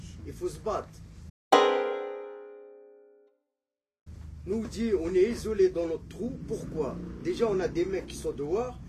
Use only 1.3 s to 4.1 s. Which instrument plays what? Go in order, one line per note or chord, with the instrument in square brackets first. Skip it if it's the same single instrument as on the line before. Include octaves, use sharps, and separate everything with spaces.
[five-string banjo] C4 D4 G#4 A#4 B4